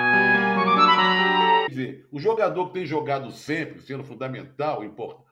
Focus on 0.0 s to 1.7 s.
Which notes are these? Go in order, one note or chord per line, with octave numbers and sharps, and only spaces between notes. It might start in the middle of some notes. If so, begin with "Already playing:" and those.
Already playing: B2 G#5
G3
A#3
F#3 C#6
D6
D4 E6
B5
F#3 A#5
G4
A4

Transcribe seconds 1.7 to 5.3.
dizer, o jogador que tem jogado sempre, sendo fundamental, importante.